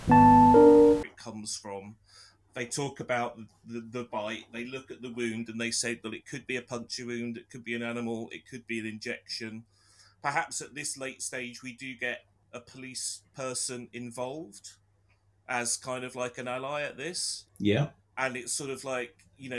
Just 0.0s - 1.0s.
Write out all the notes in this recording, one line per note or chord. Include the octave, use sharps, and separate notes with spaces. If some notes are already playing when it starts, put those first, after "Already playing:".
G#1 B3 A5
D4 A#4